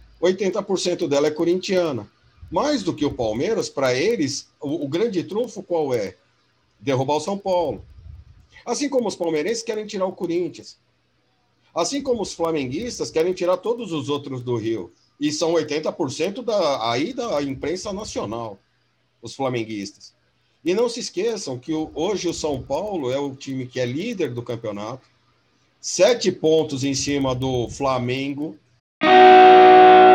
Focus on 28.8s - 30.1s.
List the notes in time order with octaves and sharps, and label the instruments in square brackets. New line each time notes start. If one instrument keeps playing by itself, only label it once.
[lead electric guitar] D#4 F#4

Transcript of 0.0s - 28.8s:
80% dela é corintiana. Mais do que o Palmeiras, para eles, o, o, grande trunfo qual é? Derrubar o São Paulo. Assim como os palmeirenses querem tirar o Corinthians. Assim como os flamenguistas querem tirar todos os outros do Rio. E são 80% da, aí da imprensa nacional, os flamenguistas. E não se esqueçam que o, hoje o São Paulo é o time que é líder do campeonato, sete pontos em cima do Flamengo,